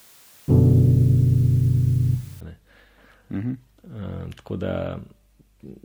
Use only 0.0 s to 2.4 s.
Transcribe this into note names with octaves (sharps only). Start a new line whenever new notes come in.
G1 F#2 B2 D3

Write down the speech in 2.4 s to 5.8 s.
Ne. Mhm. Uh, tako da